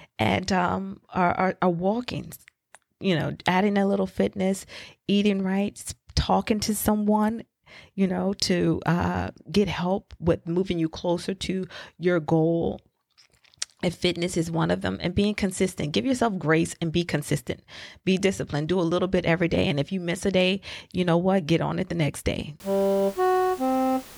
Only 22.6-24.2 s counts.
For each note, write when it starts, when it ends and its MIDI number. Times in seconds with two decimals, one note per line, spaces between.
22.65 23.08 55
23.18 23.53 66
23.60 23.96 60